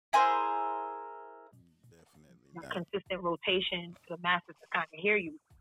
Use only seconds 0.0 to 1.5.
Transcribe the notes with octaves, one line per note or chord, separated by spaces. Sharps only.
E4 G#4 A#4 C5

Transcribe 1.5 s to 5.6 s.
Definitely. Consistent rotation for the masses to kind of hear you.